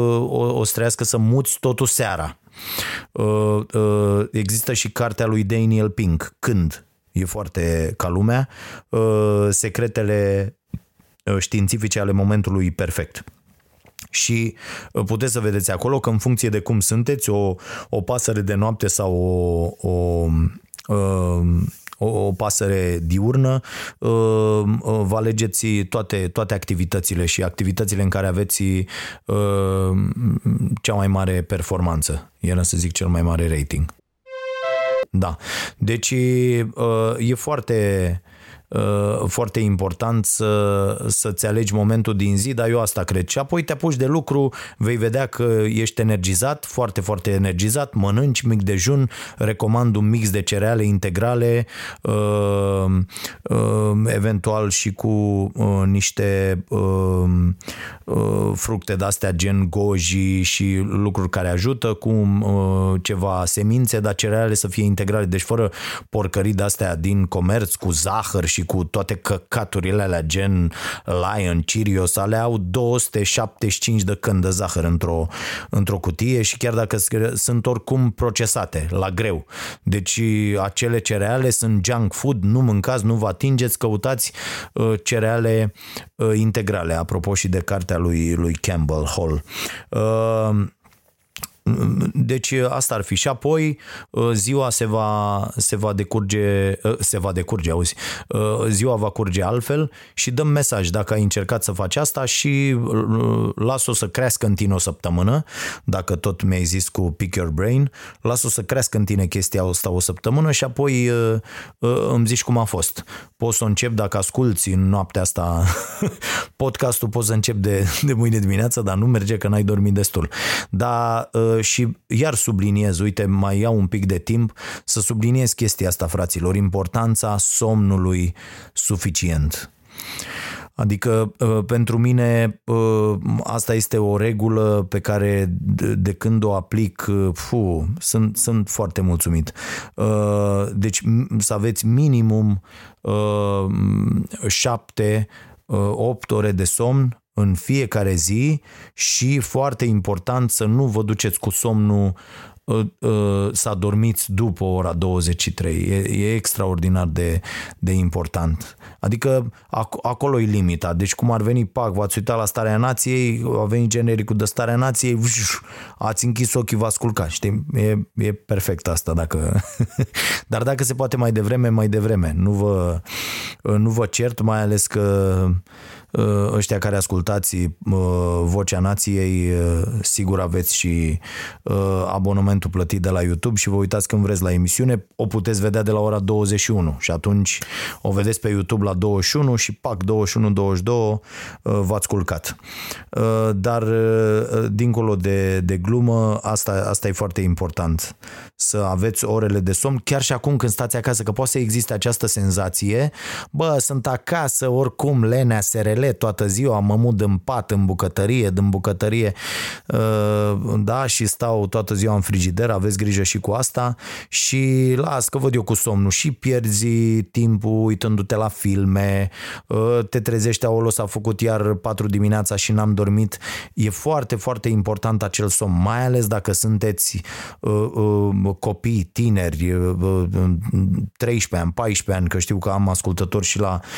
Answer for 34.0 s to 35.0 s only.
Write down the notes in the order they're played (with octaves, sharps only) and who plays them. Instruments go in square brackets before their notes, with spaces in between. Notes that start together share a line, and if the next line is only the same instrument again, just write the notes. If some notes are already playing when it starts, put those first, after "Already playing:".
[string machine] C5
[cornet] E5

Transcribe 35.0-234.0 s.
Da. Deci e foarte Uh, foarte important să, să-ți alegi momentul din zi, dar eu asta cred. Și apoi te apuci de lucru, vei vedea că ești energizat, foarte, foarte energizat, mănânci mic dejun, recomand un mix de cereale integrale, uh, uh, eventual și cu niște fructe de-astea gen goji și lucruri care ajută, cu ceva semințe, dar cereale să fie integrale, deci fără porcării de-astea din comerț, cu zahăr și cu toate căcaturile alea gen Lion, Cheerios, ale au 275 de când de zahăr într-o, într-o cutie și chiar dacă sunt oricum procesate la greu. Deci acele cereale sunt junk food, nu mâncați, nu vă atingeți, căutați uh, cereale uh, integrale, apropo și de cartea lui, lui Campbell Hall. Uh, deci asta ar fi. Și apoi uh, ziua se va, se va decurge, uh, se va decurge, auzi, uh, ziua va curge altfel și dăm mesaj dacă ai încercat să faci asta și las-o să crească în tine o săptămână, dacă tot mi-ai zis cu Pick Your Brain, las-o să crească în tine chestia asta o săptămână și apoi îmi zici cum a fost. Poți să o încep dacă asculti în noaptea asta podcastul, poți să încep de, de mâine dimineață, dar nu merge că n-ai dormit destul. Dar și iar subliniez, uite, mai iau un pic de timp să subliniez chestia asta, fraților, importanța somnului suficient. Adică uh, pentru mine uh, asta este o regulă pe care de când o aplic, uh, fu, sunt, sunt foarte mulțumit. Deci să aveți minimum 7 8 ore de somn în fiecare zi și foarte important să nu vă duceți cu somnul uh, uh, să adormiți după ora 23. E, e extraordinar de, de important. Adică acolo e limita. Deci cum ar veni PAC, v-ați uitat la starea nației, a venit genericul de starea nației, ați închis ochii, v-ați culcat. Știi? E, e perfect asta. Dacă... Dar dacă se poate mai devreme, mai devreme. Nu vă, nu vă cert, mai ales că Uh, ăștia care ascultați uh, Vocea Nației, uh, sigur aveți și abonamentul plătit de la YouTube și vă uitați când vreți la emisiune, o puteți vedea de la ora 21 și atunci o vedeți pe YouTube la 21 și pac 21-22 v-ați culcat. Dar dincolo de, de glumă, asta, asta e foarte important, să aveți orele de somn, chiar și acum când stați acasă, că poate să existe această senzație, bă, sunt acasă, oricum, lenea, SRL, pelet toată ziua, mă mut în pat, în bucătărie, din bucătărie, uh, da, și stau toată ziua în frigider, aveți grijă și cu asta și las că văd eu cu somnul și pierzi timpul uitându-te la filme, uh, te trezești, aolo, s-a făcut iar 4 dimineața și n-am dormit. E foarte, foarte important acel somn, mai ales dacă sunteți uh, copii, tineri, 13 ani, 14 ani, că știu că am ascultători și, la,